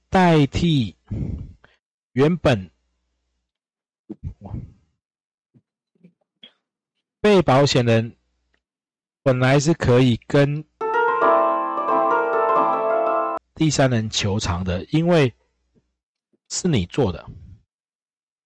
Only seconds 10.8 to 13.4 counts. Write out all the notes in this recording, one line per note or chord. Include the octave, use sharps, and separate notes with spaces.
A4
A#4
C5
A3 C4 E4 D5
D5
A3 C4 E4 C5
A#4
A4
C5
A3 C4 E4 D5
E5
F5
E5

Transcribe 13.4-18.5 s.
第三人求偿的，因为是你做的，